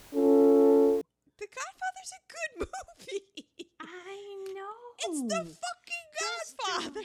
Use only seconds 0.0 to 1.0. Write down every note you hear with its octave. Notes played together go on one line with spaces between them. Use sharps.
C#4 F4 A4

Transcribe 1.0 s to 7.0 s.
The Godfather's a good movie. I know. it's the fucking Best Godfather.